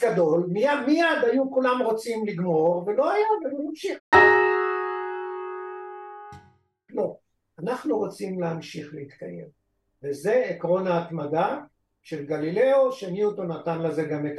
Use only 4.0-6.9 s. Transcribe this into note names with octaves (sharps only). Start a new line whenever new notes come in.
F#4 G#4 A#5 E6 A#6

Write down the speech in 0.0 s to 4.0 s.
גדול, מיד, מיד היו כולם רוצים לגמור, ולא היה, ולא ממשיך,